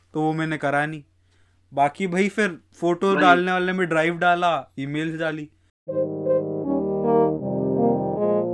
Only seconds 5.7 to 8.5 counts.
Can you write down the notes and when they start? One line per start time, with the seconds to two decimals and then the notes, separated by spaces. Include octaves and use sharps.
5.88 G#2 D#3 G3 C5
6.26 C5
6.64 D#2 D#3 G3 C#4
7.02 A#3
7.40 F2 C3 D#3 G3
7.78 A#3
8.16 A#2 F3 G#3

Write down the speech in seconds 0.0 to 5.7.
तो वो मैंने करा नहीं। बाकी भाई फिर फ़ोटो डालने वाले में ड्राइव डाला ईमेल्स डाली।